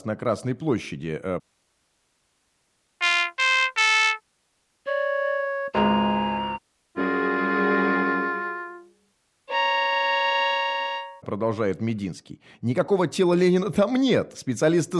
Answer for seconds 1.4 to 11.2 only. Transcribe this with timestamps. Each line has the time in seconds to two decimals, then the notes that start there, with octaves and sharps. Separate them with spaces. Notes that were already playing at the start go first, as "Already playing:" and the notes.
3.02 F4
3.39 C5
3.77 A4
4.87 C#5 D5
5.75 G#1 C#2 G#3 G#5 A#5
6.97 F#2 G3 F4 F#4 G#4
9.50 C#5 A#5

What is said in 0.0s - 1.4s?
на Красной площади, э,